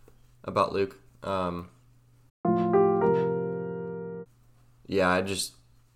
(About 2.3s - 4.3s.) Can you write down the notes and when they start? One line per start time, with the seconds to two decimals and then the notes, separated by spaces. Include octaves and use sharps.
2.45 A2 F3 F4
2.73 G4
3.01 C3 F3 A#4